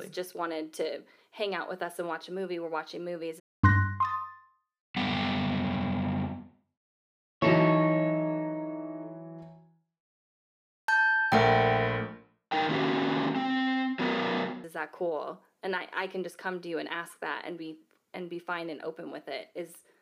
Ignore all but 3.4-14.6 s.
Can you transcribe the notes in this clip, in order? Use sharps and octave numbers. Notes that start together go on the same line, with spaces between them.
G2 C6 F#6 A#6
C6 D#6 A6
F#2 G3 B3 F#5
E3 F#3 D#4 A4 C#5
A5 G6
A#1 A3 A#4 E5 F#5 G5
G2 D#4 A#4 G5
D#3 A3 A#3 C#4 F#4 G4
C4
F#3 B3 A#4